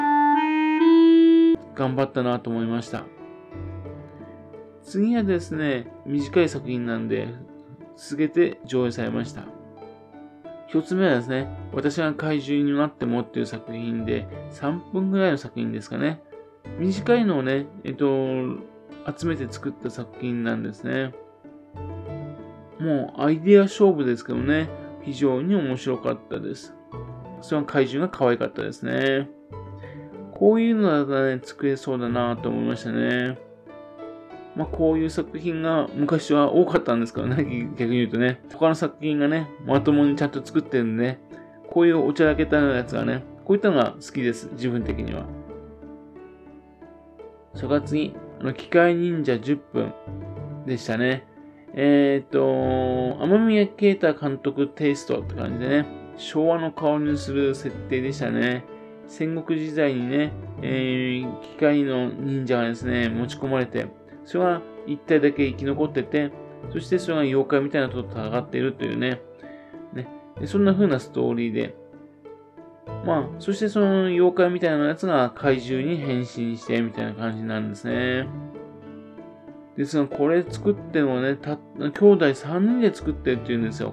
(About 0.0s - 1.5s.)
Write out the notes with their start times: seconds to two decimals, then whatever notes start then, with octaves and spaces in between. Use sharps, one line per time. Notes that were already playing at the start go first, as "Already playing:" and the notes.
Already playing: D4
0.35 D#4
0.80 E4